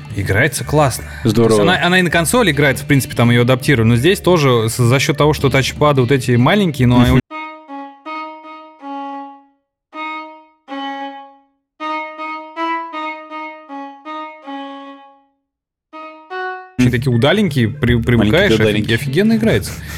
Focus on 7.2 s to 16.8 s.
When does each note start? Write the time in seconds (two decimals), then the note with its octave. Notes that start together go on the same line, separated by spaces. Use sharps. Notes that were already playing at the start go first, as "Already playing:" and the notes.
7.31 D#4
7.69 C#4
8.06 D#4
8.44 D#4
8.80 C#4
9.94 D#4
10.69 C#4
11.80 D#4
12.18 D#4
12.56 E4
12.93 D#4
13.30 D#4
13.69 C#4
14.05 D#4
14.43 C#4
15.93 D#4
16.30 F#4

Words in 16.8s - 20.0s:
очень такие удаленькие, при, привыкаешь, офиг- офигенно играется.